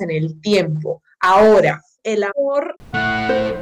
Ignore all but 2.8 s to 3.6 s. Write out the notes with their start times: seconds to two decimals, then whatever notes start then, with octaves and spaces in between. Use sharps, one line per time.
2.94 A3 E4 F#5
3.29 C5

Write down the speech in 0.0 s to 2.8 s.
en el tiempo. Ahora, el amor